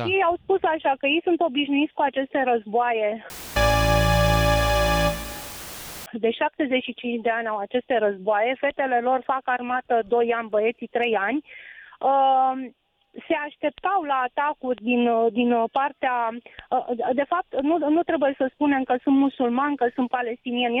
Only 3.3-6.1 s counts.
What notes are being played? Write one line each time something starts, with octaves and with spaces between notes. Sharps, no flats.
A1 D5 G#5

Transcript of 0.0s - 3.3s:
ei au spus așa că ei sunt obișnuiți cu aceste războaie.